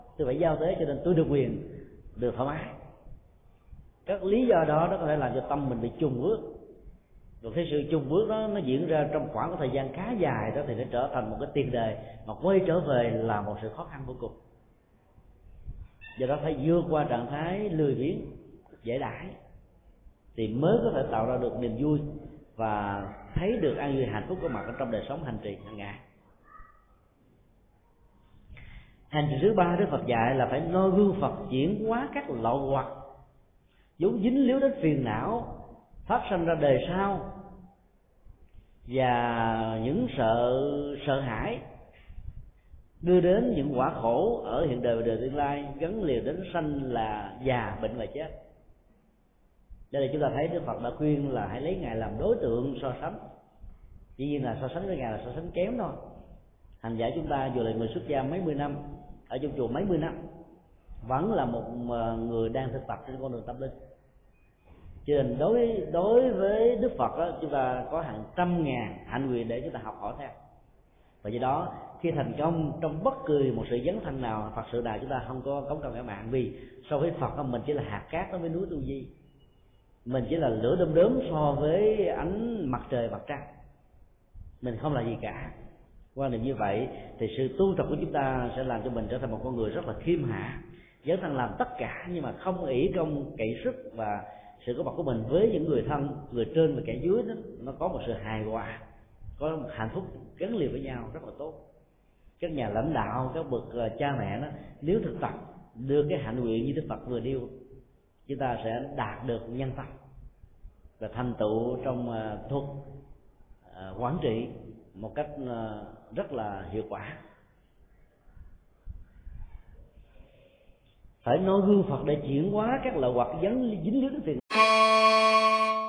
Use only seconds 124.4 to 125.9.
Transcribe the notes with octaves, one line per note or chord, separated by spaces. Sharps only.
A3 C#6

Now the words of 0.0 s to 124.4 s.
tôi phải giao tế, cho nên tôi được quyền được thoải mái các lý do đó nó có thể làm cho tâm mình bị chung bước. Rồi cái sự chung bước đó nó diễn ra trong khoảng thời gian khá dài đó thì nó trở thành một cái tiền đề mà quay trở về là một sự khó khăn vô cùng. Do đó phải vượt qua trạng thái lười biếng, dễ đãi thì mới có thể tạo ra được niềm vui và thấy được an vui hạnh phúc có mặt ở trong đời sống hành trì hàng ngày hành thứ ba đức phật dạy là phải noi gương phật chuyển hóa các lậu hoặc, vốn dính líu đến phiền não, phát sinh ra đời sau, và những sợ sợ hãi đưa đến những quả khổ ở hiện đời và đời tương lai, gắn liền đến sanh là già, bệnh và chết. Đây là chúng ta thấy đức phật đã khuyên là hãy lấy ngài làm đối tượng so sánh. Dĩ nhiên là so sánh với ngài là so sánh kém thôi. Hành giả chúng ta dù là người xuất gia mấy mươi năm ở trong chùa mấy mươi năm vẫn là một ờ, người đang thực tập trên con đường tâm linh. Cho nên đối đối với đức phật đó, chúng ta có hàng trăm ngàn hạnh nguyện để chúng ta học hỏi theo. Và do đó khi thành công trong bất cứ một sự dấn thân nào phật sự nào chúng ta không có cống công cả mạng vì so với phật mình chỉ là hạt cát đối với núi tu di. Mình chỉ là lửa đom đóm so với ánh mặt trời mặt trăng. Mình không là gì cả quan niệm như vậy, thì sự tu tập của chúng ta sẽ làm cho mình trở thành một con người rất là khiêm hạ. Dấn thân làm tất cả nhưng mà không ỷ công cậy sức và sự có mặt của mình với những người thân, người trên và kẻ dưới đó nó có một sự hài hòa, có một hạnh phúc gắn liền với nhau rất là tốt. Các nhà lãnh đạo, các bậc ờ, cha mẹ đó, nếu thực tập đưa cái hạnh nguyện như đức phật vừa nêu, chúng ta sẽ đạt được nhân tâm và thành tựu trong ờ, thuật ờ, quản trị một cách ờ, rất là hiệu quả. Phải nói gương phật để chuyển hóa các lậu hoặc dính dính líu đến phiền